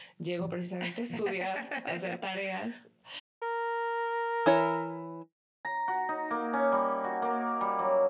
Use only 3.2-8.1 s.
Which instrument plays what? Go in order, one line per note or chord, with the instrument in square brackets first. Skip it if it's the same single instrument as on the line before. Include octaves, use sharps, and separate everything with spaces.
[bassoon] A#4
[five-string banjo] E3 E4 C#5
[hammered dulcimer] A#5
F#4
D#4
A#3
C#4
G3
F#4
A#3
G3
F#3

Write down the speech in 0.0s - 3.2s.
llego precisamente a estudiar, a hacer tareas,